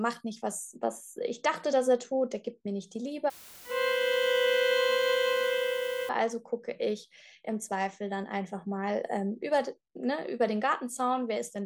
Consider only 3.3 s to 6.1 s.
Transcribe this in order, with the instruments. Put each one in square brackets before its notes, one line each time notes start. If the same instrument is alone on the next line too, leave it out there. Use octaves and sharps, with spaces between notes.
[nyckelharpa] B4 C5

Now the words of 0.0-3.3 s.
macht nicht, was, was ich dachte, dass er tut, der gibt mir nicht die Liebe,